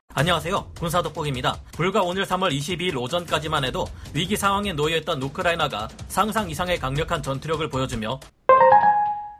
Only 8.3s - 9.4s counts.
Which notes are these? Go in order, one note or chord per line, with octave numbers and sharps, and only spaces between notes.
C5
A#5
G#5
G#5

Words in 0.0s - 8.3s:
안녕하세요. 군사독복입니다. 불과 오늘 3월 22일 오전까지만 해도 위기 상황에 놓여있던 우크라이나가 상상 이상의 강력한 전투력을 보여주며